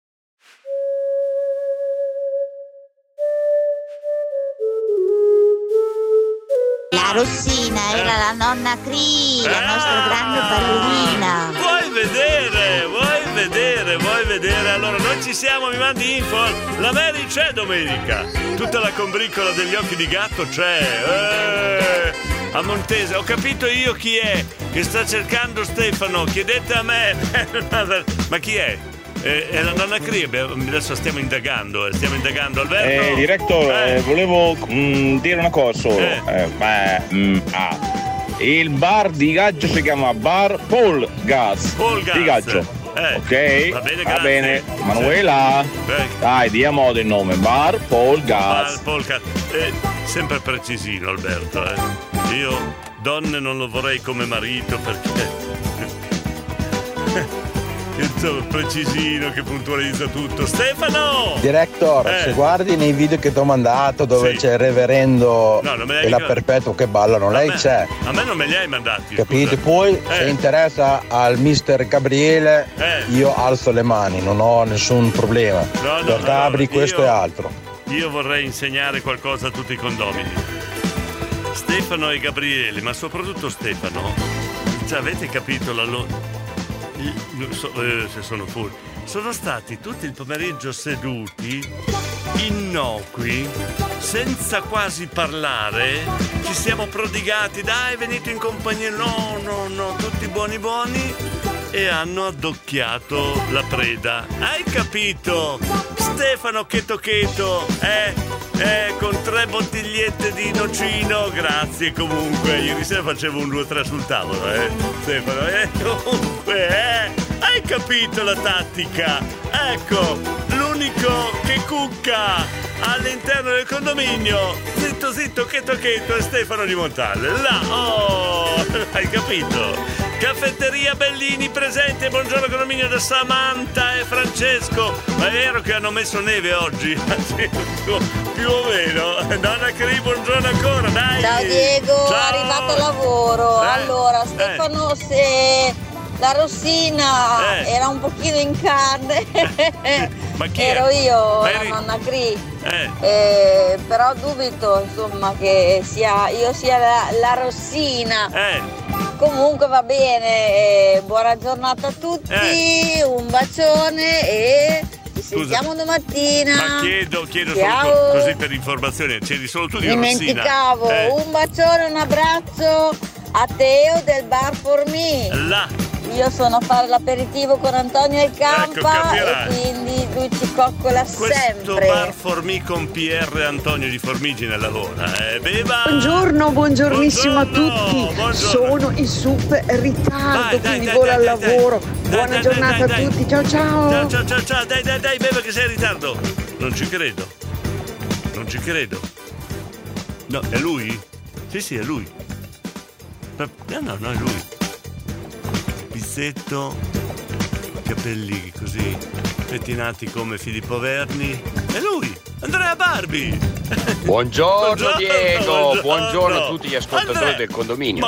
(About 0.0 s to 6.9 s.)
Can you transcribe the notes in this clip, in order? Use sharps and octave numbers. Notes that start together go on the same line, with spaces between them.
C#5
D5
D5
C#5
A4
G#4
F#4
G#4
A4
C#5
B4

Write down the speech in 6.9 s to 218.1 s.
La Rossina era la nonna Cri, la nostra grande ballerina. Vuoi vedere, vuoi vedere, vuoi vedere? Allora noi ci siamo, mi mandi info. La Mary c'è domenica. Tutta la combricola degli occhi di gatto c'è. Eh, a Montese, ho capito io chi è che sta cercando Stefano. Chiedete a me. Ma chi è? Eh, è la nonna Cri, beh, adesso stiamo indagando, eh, stiamo indagando Alberto. Eh, director, eh, volevo mm, dire una cosa solo. Eh, ma, mm, ah, il bar di Gaggio si chiama Bar Paul Gas. Paul Gas. Di Gaggio. Eh, ok? va bene, Va bene. Manuela. Beh. Dai, dia modo il nome. Bar Paul Gas. Al polka. Eh, sempre precisino Alberto, eh. Io donne non lo vorrei come marito perché. Insomma, precisino che puntualizza tutto. Stefano! Director, Eh. se guardi nei video che ti ho mandato dove Sì. c'è il reverendo No, e la perpetua che ballano, lei me- c'è. A me non me li hai mandati. Capite? scusa. Poi se Eh. interessa al mister Gabriele Eh. io alzo le mani, non ho nessun problema. No, no, Gabri no, questo io- e altro. Io vorrei insegnare qualcosa a tutti i condomini. Stefano e Gabriele, ma soprattutto Stefano, avete capito la loro. So- eh, se sono full. Sono stati tutto il pomeriggio seduti, innocui, senza quasi parlare. Ci siamo prodigati, dai, venite in compagnia. No, no, no, tutti buoni buoni. E hanno addocchiato la preda. Hai capito? Stefano Cheto Cheto, eh? Eh, con tre bottigliette di nocino, grazie comunque. Ieri sera facevo un 2-3 sul tavolo, eh? Stefano, eh? Comunque, eh? Hai capito la tattica? Ecco, l'unico che cucca all'interno del condominio, zitto zitto, cheto cheto, è Stefano di Montale. Là, oh, hai capito? Caffetteria Bellini presente, buongiorno condominio da Samantha e Francesco. Ma è vero che hanno messo neve oggi? Più o meno. Donna Cri, buongiorno ancora, dai. Ciao Diego, Ciao. arrivato al lavoro. Eh, Allora, Stefano, se la Rossina Eh. era un pochino in carne, Ma chi è? ero io, Ma la eri- nonna Cri. Eh. Eh, però dubito insomma che sia io sia la, la Rossina. Eh. Comunque va bene, eh, buona giornata a tutti, un bacione e ci sentiamo domattina. Ma chiedo, chiedo solo così per informazione, c'eri solo tu di Rossina. Dimenticavo, Eh, un bacione, un abbraccio a Teo del Bar for Me. là. Io sono a fare l'aperitivo con Antonio El Campa Ecco, e quindi lui ci coccola Questo sempre. bar Formi con PR Antonio di Formigine lavora, eh? Beva! Buongiorno, buongiornissimo a Buongiorno, tutti. buongiorno. Sono in super ritardo, Dai, dai, quindi dai, volo dai, al lavoro. Dai, Buona dai, giornata dai, dai, a tutti, ciao ciao. Ciao ciao ciao ciao, dai dai dai, Beva che sei in ritardo! Non ci credo. Non ci credo. No, è lui? Sì, sì, è lui. No, no, no, è lui. Pizzetto, capelli così, pettinati come Filippo Verni. È lui! Andrea Barbi! Buongiorno Diego, buongiorno. buongiorno a tutti gli ascoltatori Andrea, del condominio.